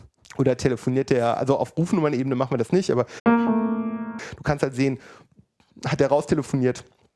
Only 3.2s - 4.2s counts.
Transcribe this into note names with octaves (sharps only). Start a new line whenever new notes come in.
A#3
A3